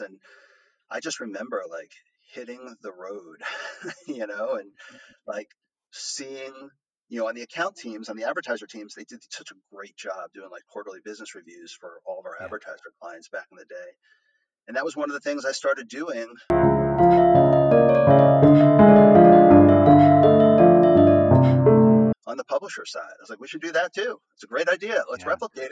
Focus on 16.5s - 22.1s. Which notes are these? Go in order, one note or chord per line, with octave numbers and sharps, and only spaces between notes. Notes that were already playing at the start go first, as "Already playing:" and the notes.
Already playing: C#2 F3 E5
C#2
F3 F5
E5
C#3 D#5
D#5
A#3 D5
C#5
D5
C#3 E5
D#5
D3 D#5
E5
G#3 E5
D5
D#5
F3 F5
D5
D#5
G2 D5
E5
D3 F5
E5
A3 D#5
E5
F3 D5
E5
G2 D#5
D5
C3
A3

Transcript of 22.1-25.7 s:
on the publisher side. I was like, we should do that too. It's a great idea. Let's Yeah. replicate